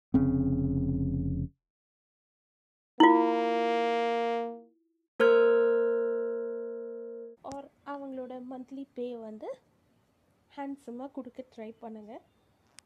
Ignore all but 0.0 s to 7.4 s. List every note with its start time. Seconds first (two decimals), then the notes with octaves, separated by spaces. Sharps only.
0.14 F1 C#3 C4
3.00 A#3 E4 F4
5.20 A#3 A#4 C5 F6 G#6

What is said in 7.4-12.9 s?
ஆர் அவங்களோட மந்த்லி பே வந்து ஹேண்ட்ஸமாக கொடுக்க ட்ரை பண்ணுங்கள்